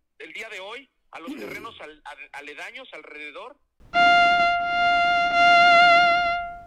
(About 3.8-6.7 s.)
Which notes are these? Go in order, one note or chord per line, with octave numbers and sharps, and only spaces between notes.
F5
F5
F5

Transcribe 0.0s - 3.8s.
el día de hoy, a los terrenos al- a- aledaños alrededor,